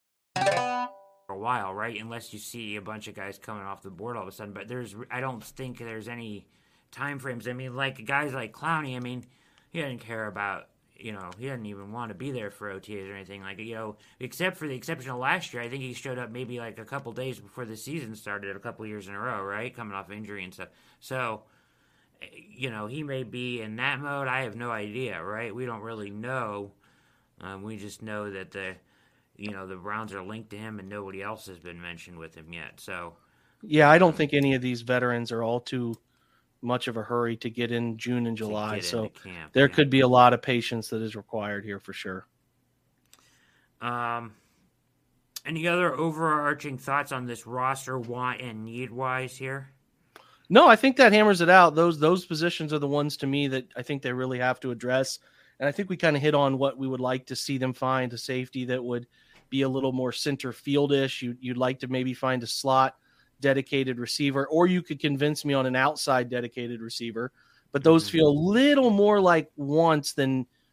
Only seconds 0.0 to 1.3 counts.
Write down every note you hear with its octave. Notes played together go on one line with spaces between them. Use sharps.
F#3
G4
G3
F3
B3